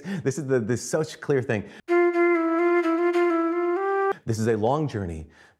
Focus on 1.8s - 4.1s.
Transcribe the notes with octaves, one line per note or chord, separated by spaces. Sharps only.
F4
F4
E4
F4
E4
F4
F4
E4
F4
G4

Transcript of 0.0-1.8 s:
This is the, this such clear thing.